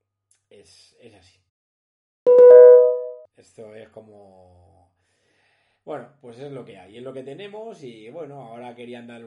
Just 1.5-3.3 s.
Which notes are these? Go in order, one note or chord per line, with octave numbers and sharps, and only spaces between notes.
B4
B4
D#5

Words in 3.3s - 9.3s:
Esto es como... Bueno, pues es lo que hay, es lo que tenemos y bueno, ahora querían darle